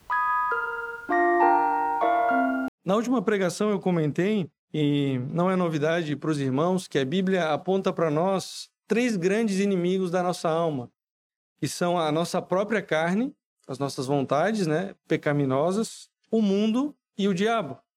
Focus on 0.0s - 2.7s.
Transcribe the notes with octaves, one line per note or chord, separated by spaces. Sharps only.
B5 D#6 G#6
A#4 F6
D4 F4 F5 D6 A#6
D4 A#4 G5 A5 A#5
E4 A#4 D5 E5 F5 C#6
C4 F6